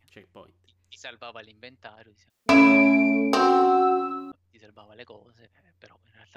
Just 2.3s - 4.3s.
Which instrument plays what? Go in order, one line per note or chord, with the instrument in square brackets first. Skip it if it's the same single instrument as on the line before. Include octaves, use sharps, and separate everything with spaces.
[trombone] A3 [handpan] C#4 [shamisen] E4 [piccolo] D7
[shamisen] C4 [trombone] F#4 [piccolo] E6